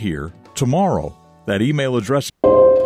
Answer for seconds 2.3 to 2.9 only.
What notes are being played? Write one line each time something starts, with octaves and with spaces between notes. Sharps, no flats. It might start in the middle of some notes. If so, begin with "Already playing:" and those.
C5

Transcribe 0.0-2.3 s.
here tomorrow. That email address